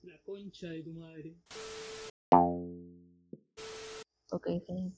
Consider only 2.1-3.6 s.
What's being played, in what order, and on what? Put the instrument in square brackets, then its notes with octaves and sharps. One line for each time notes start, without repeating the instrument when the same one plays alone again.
[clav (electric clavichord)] F2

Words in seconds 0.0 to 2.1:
La concha de tu madre.